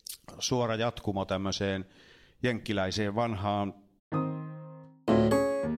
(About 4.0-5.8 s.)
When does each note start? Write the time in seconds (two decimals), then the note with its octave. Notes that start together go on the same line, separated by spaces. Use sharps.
4.12 D#3 C4 D#6
5.08 D2 A2 A3 E4 F4
5.31 C#4 G#4 C#5
5.63 D#2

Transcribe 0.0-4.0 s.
suora jatkumo tämmöiseen jenkkiläiseen vanhaan